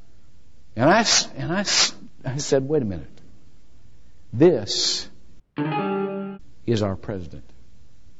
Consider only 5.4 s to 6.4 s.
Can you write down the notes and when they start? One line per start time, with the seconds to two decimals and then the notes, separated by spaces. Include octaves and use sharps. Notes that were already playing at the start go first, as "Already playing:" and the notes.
5.58 D3
5.65 D#3
5.72 G#4
5.78 G3